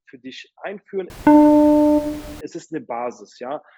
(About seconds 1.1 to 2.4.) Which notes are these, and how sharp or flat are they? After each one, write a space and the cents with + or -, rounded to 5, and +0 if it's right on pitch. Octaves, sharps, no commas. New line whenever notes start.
D4 +30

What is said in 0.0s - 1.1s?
für dich einführen.